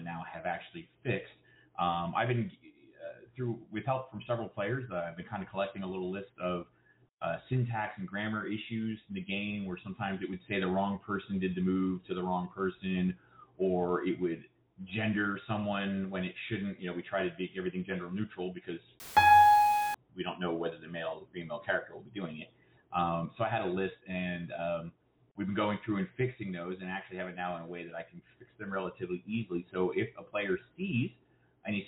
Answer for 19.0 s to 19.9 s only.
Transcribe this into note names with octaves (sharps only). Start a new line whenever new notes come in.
G#5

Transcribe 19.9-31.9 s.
we don't know whether the male or female character will be doing it. Um, so I had a list and um, we've been going through and fixing those and actually have it now in a way that I can fix them relatively easily. So if a player sees any